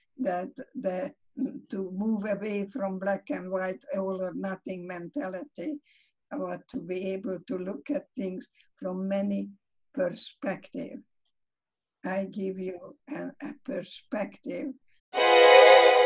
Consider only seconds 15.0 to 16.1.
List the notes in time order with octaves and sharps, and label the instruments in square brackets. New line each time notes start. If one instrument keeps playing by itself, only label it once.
[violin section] F4 G#4 B4 C5 D#5 F#5